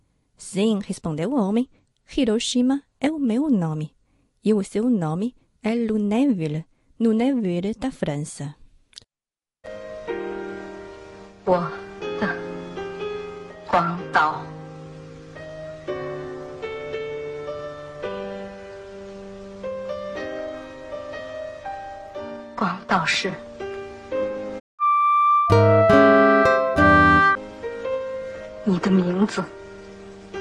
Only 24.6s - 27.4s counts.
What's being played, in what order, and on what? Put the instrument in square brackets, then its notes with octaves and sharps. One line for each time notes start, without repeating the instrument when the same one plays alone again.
[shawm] D6
[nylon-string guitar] G#2 A#4 [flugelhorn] E5
[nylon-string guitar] G#3 C#4 [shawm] G4
[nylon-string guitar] C5
[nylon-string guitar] E2 G2 D4 [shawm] G4